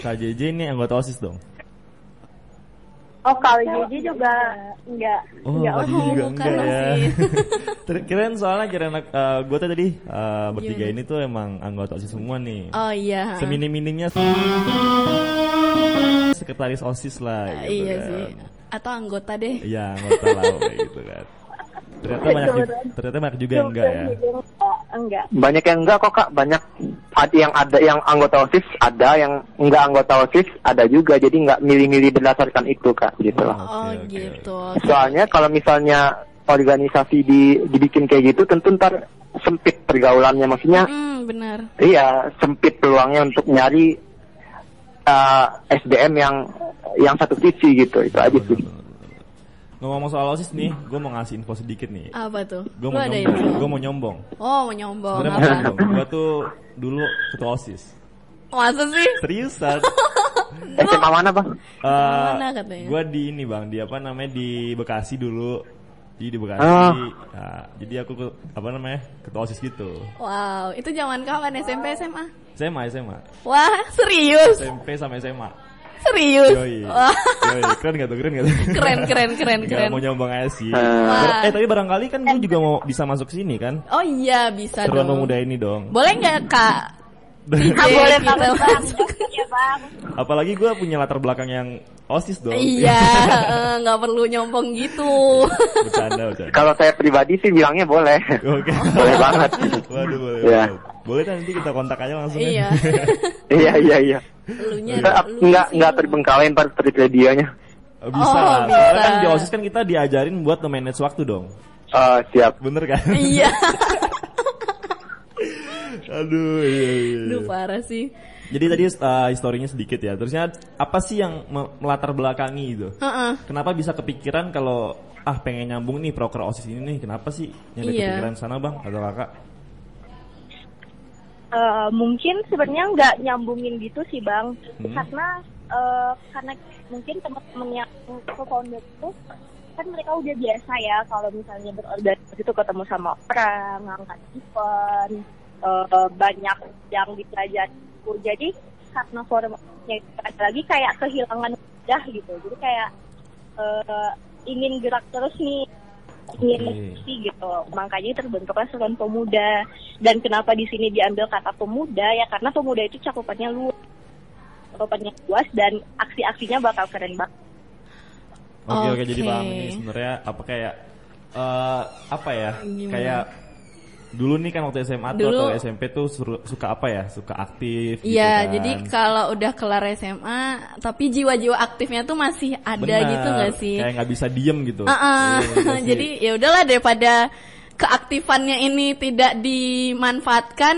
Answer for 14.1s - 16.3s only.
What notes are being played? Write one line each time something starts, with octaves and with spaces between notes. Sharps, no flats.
F#3
G3
B3
D#4
D#4
C#4